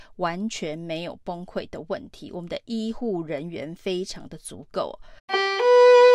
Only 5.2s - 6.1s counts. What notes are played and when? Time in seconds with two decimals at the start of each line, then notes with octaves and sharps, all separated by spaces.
5.30 G4
5.62 B4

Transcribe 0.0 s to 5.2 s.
完全没有崩溃的问题，我们的医护人员非常的足够。